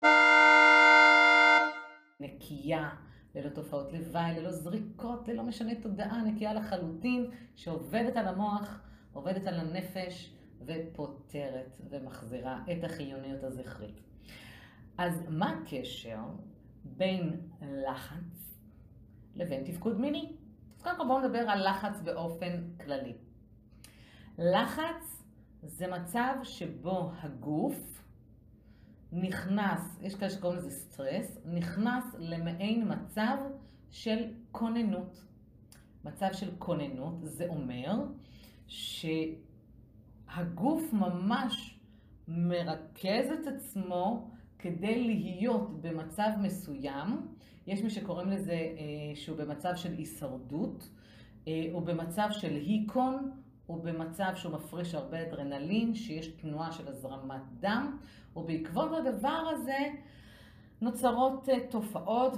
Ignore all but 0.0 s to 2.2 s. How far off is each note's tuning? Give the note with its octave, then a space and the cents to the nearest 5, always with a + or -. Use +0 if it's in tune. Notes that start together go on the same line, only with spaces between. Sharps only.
D#4 -40 B4 -40 F5 +0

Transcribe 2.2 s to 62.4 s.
נקייה, ללא תופעות לוואי, ללא זריקות, ללא משנה תודעה, נקייה לחלוטין, שעובדת על המוח, עובדת על הנפש, ופותרת ומחזירה את החיוניות הזכרית. אז מה הקשר בין לחץ לבין תפקוד מיני? אז קודם כל בואו נדבר על לחץ באופן כללי. לחץ זה מצב שבו הגוף נכנס, יש כאלה שקוראים לזה סטרס, נכנס למעין מצב של כוננות. מצב של כוננות, זה אומר שהגוף ממש מרכז את עצמו כדי להיות במצב מסוים. יש מי שקוראים לזה אה, שהוא במצב של הישרדות, אה, הוא במצב של היקון, הוא במצב שהוא מפריש הרבה אדרנלין, שיש תנועה של הזרמת דם, ובעקבות הדבר הזה נוצרות אה, תופעות